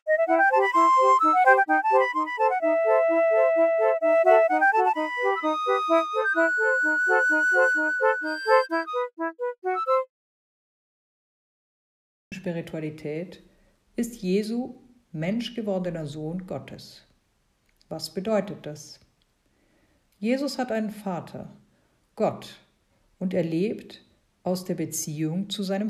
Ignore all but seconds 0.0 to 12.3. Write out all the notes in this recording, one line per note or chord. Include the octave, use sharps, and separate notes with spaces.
D#5
E5
E4 F#5
G5
G4 C5 A5
B5
E4 C6
G4 C5
D#4 E6
F#5
G4 C5 G5
G5
D#4 G5
A5
G4 C5
B5
D#4 C6
B5
A4 C5 A5
F#5
D#4 E5
A4 C5
E4
A4 C5
E4
A4 C5
D#4 E5
F#4 A4 E5
D#4 F#5
G5
F#4 A4 A5
A5
D#4 B5
G4 B4
E6
D#4 D#6
G4 B4
E4
A4 C5
G6
E4 F#6
A4 C5
D#4
F#4 A4 C5
D#4
F#4 A4 C5
D#4
A4 C5
D#4 G6
A4 C5
E4 G6
D#6
B4
E4
B4
F#4
E6
C5 E6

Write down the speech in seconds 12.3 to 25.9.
Spiritualität ist Jesu menschgewordener Sohn Gottes. Was bedeutet das? Jesus hat einen Vater, Gott, und er lebt aus der Beziehung zu seinem